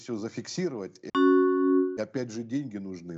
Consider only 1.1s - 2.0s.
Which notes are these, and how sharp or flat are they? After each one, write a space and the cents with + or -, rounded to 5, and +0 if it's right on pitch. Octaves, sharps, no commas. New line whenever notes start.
C#4 +0 F#4 +0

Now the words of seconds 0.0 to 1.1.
все зафиксировать, и